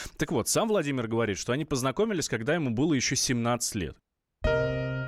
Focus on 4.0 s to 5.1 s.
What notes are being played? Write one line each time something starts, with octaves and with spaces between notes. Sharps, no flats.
C3 A#4 D#5